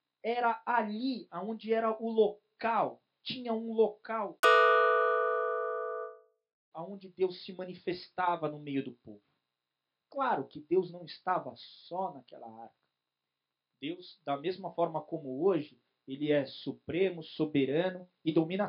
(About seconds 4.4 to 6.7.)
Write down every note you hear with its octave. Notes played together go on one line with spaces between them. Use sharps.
A4 B4 E5 D6 D#6 F#6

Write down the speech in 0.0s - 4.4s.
era ali onde era o local, tinha um local